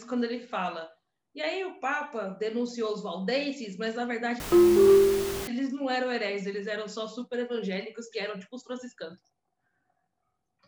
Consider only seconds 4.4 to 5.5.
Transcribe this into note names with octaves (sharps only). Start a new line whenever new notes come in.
G#3 F4
G#3
G4
G4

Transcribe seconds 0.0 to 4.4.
quando ele fala. E aí o Papa denunciou os valdenses, mas na verdade